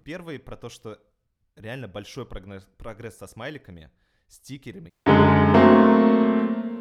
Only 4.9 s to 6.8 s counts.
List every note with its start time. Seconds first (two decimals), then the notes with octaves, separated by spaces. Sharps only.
5.06 F#2 D3 G#3
5.54 F#3 A3 A#3 C4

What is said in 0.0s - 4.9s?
первый про то, что реально большой прогресс, прогресс со смайликами, стикерами,